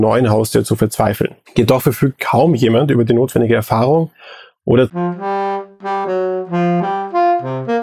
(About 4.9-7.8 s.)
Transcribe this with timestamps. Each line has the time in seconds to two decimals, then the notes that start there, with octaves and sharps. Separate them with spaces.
4.94 F3
5.15 G3
5.83 G3
6.07 F#3
6.49 F3
6.82 G3
7.13 F4
7.42 C3
7.67 A#3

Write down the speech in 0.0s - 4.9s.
neuen Haustier zu verzweifeln. Jedoch verfügt kaum jemand über die notwendige Erfahrung oder